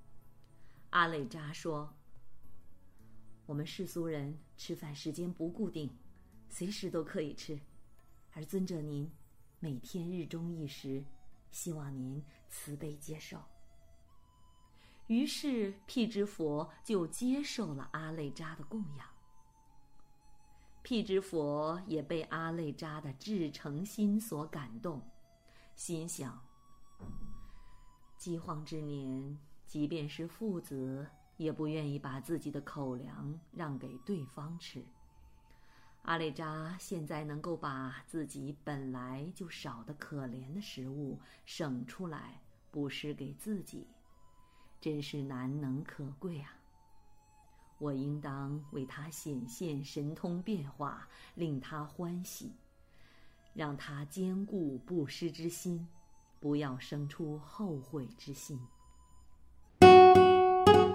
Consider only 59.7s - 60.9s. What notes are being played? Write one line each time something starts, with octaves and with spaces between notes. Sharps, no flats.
F#4
F#4
G#4
F#4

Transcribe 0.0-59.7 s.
阿累扎说：“我们世俗人吃饭时间不固定，随时都可以吃，而尊者您每天日中一食，希望您慈悲接受。”于是辟支佛就接受了阿累扎的供养。辟支佛也被阿累扎的至诚心所感动，心想：饥荒之年，即便是父子，也不愿意把自己的口粮让给对方吃。阿累扎现在能够把自己本来就少得可怜的食物省出来布施给自己，真是难能可贵啊！我应当为他显现神通变化，令他欢喜，让他坚固布施之心，不要生出后悔之心。